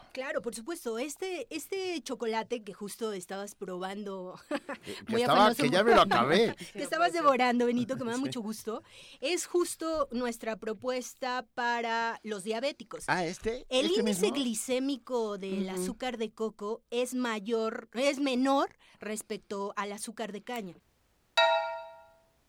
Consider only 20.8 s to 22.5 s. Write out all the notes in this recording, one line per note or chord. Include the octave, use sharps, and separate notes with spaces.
E5 G#5 A#5 F6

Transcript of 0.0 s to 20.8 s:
Claro, por supuesto. Este, este chocolate que justo estabas probando, que estaba- que ya me lo acabé. que estabas devorando, Benito, que me da mucho gusto, es justo nuestra propuesta para los diabéticos. Ah, ¿este? El ¿Este índice mismo? glicémico del azúcar de coco es mayor, es menor respecto al azúcar de caña.